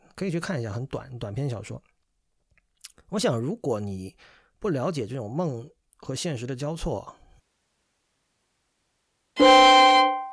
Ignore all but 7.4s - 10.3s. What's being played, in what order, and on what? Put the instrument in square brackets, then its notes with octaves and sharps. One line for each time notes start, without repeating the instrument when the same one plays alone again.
[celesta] D4 B4 C5 [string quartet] G5 C6